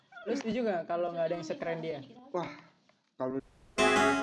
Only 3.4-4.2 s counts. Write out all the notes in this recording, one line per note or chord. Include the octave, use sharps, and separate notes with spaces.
C4 F#4 G#4 E5
C#4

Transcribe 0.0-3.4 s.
Lu setuju gak kalau nggak ada yang sekeren dia? Wah, kalau